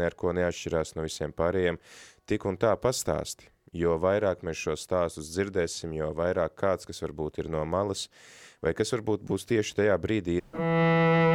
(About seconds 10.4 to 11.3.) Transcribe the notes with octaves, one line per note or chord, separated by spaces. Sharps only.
E3